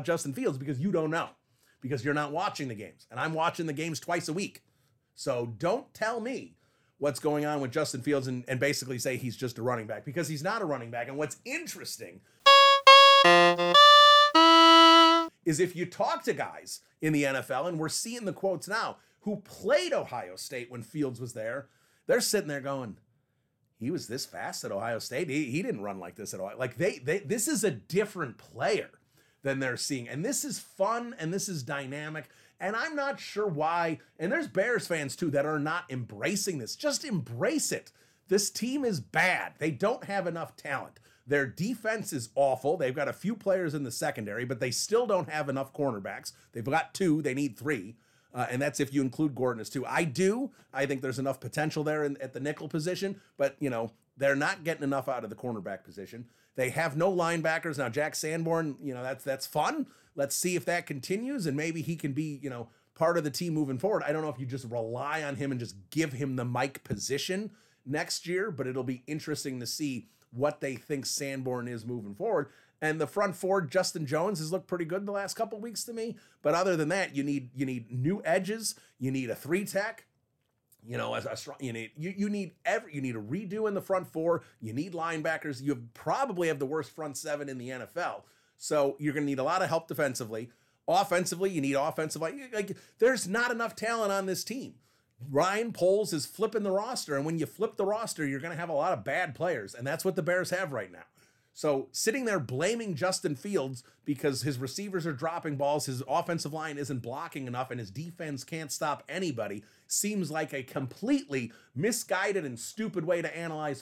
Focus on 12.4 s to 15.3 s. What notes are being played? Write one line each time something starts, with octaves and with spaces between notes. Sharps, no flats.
C#5
C#5
F3
F3
D5
E4